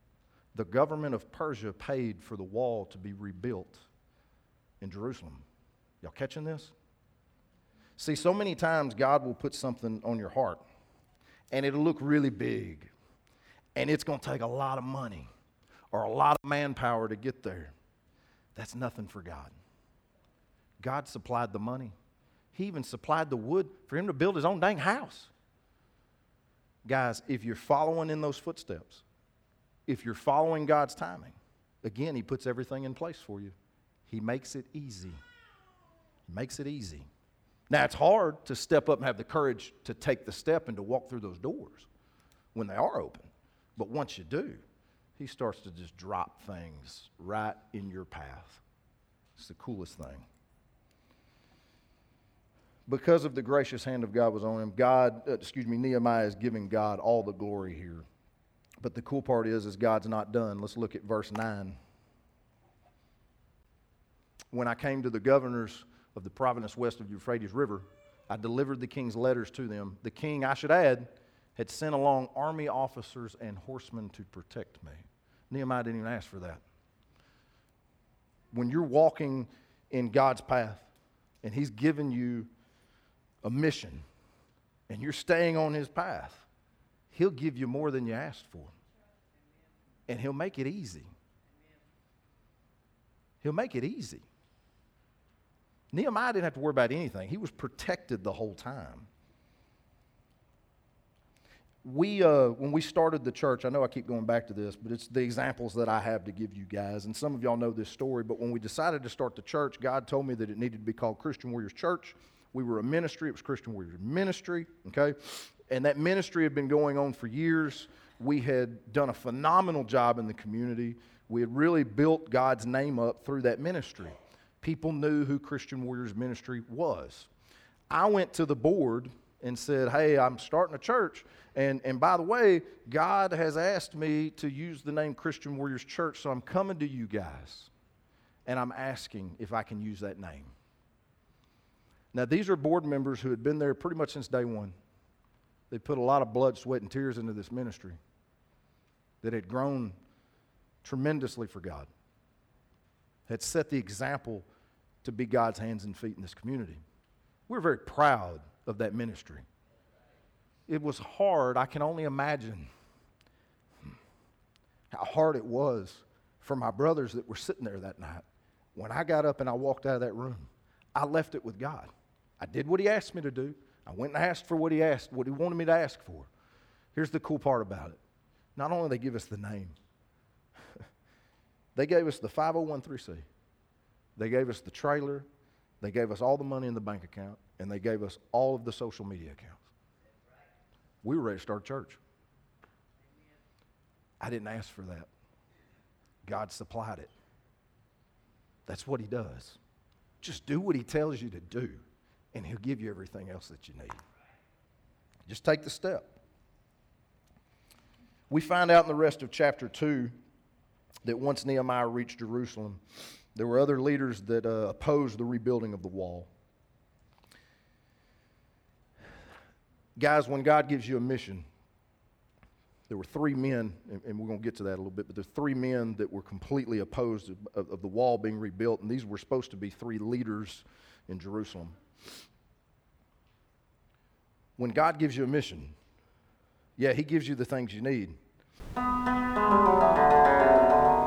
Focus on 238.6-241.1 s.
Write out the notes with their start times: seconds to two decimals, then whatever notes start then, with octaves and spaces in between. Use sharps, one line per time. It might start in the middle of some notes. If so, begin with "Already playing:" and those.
238.76 B3
239.06 B3
239.36 G#3
239.51 G3
239.66 F#3
239.81 E3
239.96 D3
240.10 D3
240.25 C#3
240.40 C3
240.55 B2
240.70 D3
240.85 D#3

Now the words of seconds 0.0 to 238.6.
The government of Persia paid for the wall to be rebuilt in Jerusalem. Y'all catching this? See, so many times God will put something on your heart and it'll look really big and it's going to take a lot of money or a lot of manpower to get there. That's nothing for God. God supplied the money. He even supplied the wood for him to build his own dang house. Guys, if you're following in those footsteps, if you're following God's timing, again, He puts everything in place for you. He makes it easy. He makes it easy. Now, it's hard to step up and have the courage to take the step and to walk through those doors when they are open. But once you do, He starts to just drop things right in your path. It's the coolest thing. Because of the gracious hand of God was on him, God, uh, excuse me, Nehemiah is giving God all the glory here. But the cool part is, is God's not done. Let's look at verse 9. When I came to the governors of the province west of the Euphrates River, I delivered the king's letters to them. The king, I should add, had sent along army officers and horsemen to protect me. Nehemiah didn't even ask for that. When you're walking in God's path and He's given you a mission and you're staying on His path, He'll give you more than you asked for. And He'll make it easy. He'll make it easy. Nehemiah didn't have to worry about anything, he was protected the whole time. We, uh, when we started the church, I know I keep going back to this, but it's the examples that I have to give you guys. And some of y'all know this story, but when we decided to start the church, God told me that it needed to be called Christian Warriors Church. We were a ministry, it was Christian Warriors Ministry, okay? And that ministry had been going on for years. We had done a phenomenal job in the community. We had really built God's name up through that ministry. People knew who Christian Warriors Ministry was. I went to the board and said, Hey, I'm starting a church. And, and by the way, God has asked me to use the name Christian Warriors Church, so I'm coming to you guys and I'm asking if I can use that name. Now, these are board members who had been there pretty much since day one. They put a lot of blood, sweat, and tears into this ministry that had grown tremendously for God, had set the example to be God's hands and feet in this community. We're very proud of that ministry. It was hard. I can only imagine how hard it was for my brothers that were sitting there that night. When I got up and I walked out of that room, I left it with God. I did what He asked me to do. I went and asked for what He asked, what He wanted me to ask for. Here's the cool part about it. Not only did they give us the name, they gave us the 501c. They gave us the trailer. They gave us all the money in the bank account and they gave us all of the social media accounts. We were ready to start church. I didn't ask for that. God supplied it. That's what He does. Just do what He tells you to do, and He'll give you everything else that you need. Just take the step. We find out in the rest of chapter 2 that once Nehemiah reached Jerusalem, there were other leaders that uh, opposed the rebuilding of the wall. Guys, when God gives you a mission, there were three men, and we're going to get to that a little bit, but there there's three men that were completely opposed of, of the wall being rebuilt, and these were supposed to be three leaders in Jerusalem. When God gives you a mission, yeah, He gives you the things you need,